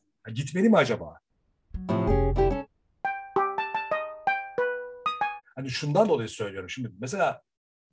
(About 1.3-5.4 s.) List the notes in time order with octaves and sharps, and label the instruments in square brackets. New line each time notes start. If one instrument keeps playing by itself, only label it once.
[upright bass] F#3
[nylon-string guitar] A2 C3 F3
[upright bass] F1 [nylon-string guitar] C#4 G4 G#4
[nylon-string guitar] D3 E4 G4
C#4 A4
[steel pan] G5
G4
A5
A5
D#5
G5
B4
D#6
G#5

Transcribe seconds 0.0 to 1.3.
gitmeli mi acaba?